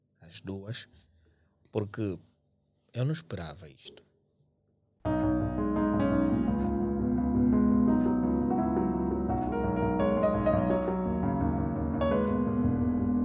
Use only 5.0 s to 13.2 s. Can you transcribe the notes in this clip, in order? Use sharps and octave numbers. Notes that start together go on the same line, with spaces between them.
B1 D#4
B1
B1
G#3
G#3 D#4
B1
C#4
B1
A#2
C#2
C#2
C#2
B2
C#2
B2
G#3
B2
F#3 D#4
F#3
C#2
C#2
F#4
C#2 E4
F#3
C#2
F#3
B1 F#4
G#3 A#4
B1
A#4
B1
G#3 C#5
G#3
D#5
B1
D#5
B1
F#3 C#5
F#3
D#2
C#3
D#2
D#2
D#2
D#2
C#5
G#3 B4
B2
B2
E1
B2
B2